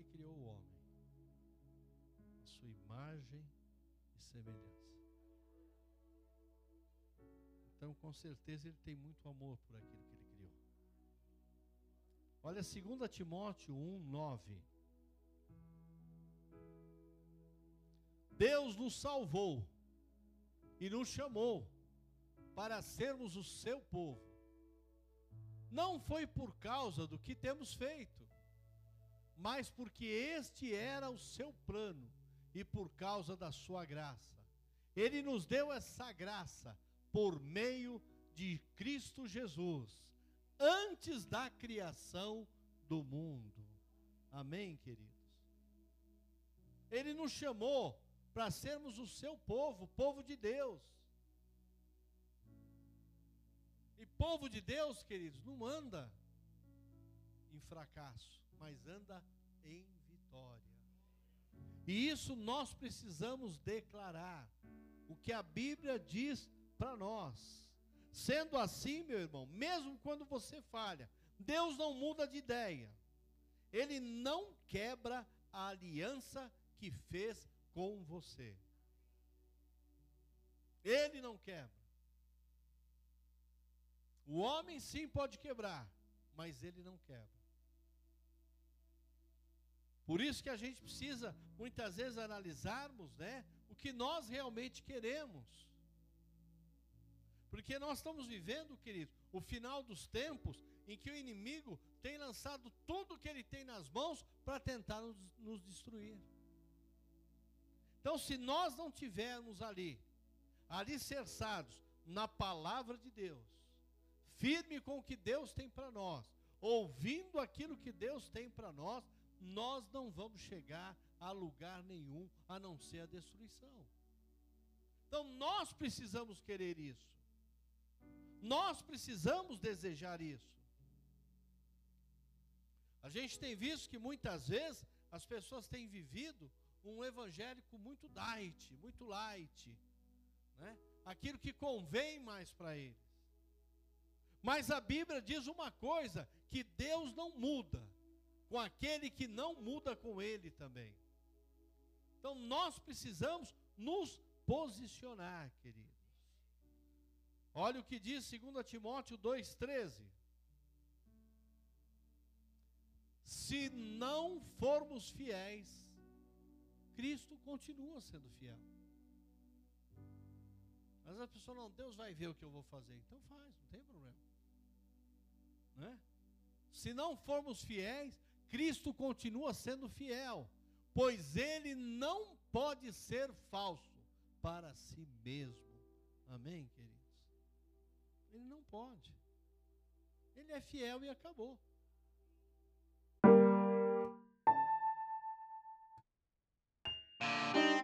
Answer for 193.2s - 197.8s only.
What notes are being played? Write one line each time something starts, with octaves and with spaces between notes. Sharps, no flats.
G3 A#3
A5
F7
A#2 D3
G3 C4 D4 D#4